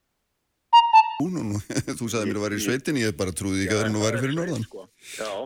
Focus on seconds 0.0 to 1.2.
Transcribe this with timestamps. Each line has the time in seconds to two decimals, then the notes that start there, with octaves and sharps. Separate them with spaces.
0.73 A#5
0.93 A5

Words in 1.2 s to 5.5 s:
nú, nú, þú sagði mér að vera í sveitin ég bara trúði ekki að það er nú að vera fyrir norðan. sko. Já,